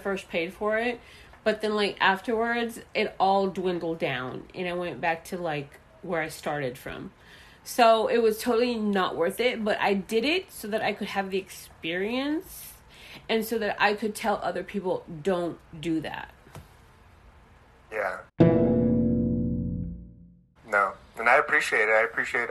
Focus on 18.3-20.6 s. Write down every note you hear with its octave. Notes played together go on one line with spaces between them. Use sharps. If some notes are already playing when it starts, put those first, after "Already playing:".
F1 A#1 A#2 E3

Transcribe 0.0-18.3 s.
first paid for it, but then like afterwards it all dwindled down and I went back to like where I started from. So it was totally not worth it, but I did it so that I could have the experience and so that I could tell other people don't do that. Yeah,